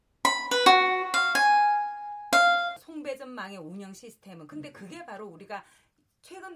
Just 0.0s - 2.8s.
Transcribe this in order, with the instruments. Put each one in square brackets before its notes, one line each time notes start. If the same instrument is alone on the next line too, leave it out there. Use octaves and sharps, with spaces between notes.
[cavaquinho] B5
B4
F#4
F5
G#5
F5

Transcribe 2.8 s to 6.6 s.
송배전망의 운영 시스템은. 근데 그게 바로 우리가 최근